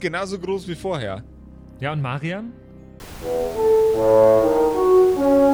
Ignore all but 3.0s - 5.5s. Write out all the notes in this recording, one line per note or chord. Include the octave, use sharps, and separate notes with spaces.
E2
A4
A2
D#3
F#4
C#4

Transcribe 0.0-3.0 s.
genauso groß wie vorher. Ja, und Marian?